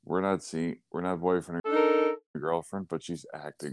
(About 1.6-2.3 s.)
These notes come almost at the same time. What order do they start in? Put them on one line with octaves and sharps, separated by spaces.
A4 D4 D#4 A#4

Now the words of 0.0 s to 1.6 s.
we're not seeing we're not boyfriend